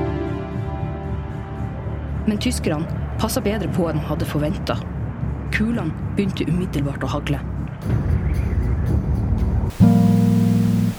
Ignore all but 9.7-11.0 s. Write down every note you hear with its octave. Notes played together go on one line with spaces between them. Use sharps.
A2 F3 G3 A#3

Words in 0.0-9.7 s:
Men tyskerne passa bedre på enn de hadde forventa. Kulene begynte umiddelbart å hagle.